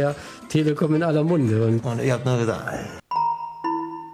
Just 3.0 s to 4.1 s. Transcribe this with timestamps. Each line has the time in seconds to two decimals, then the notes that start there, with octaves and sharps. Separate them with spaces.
3.11 A#5 B5
3.64 E4 B5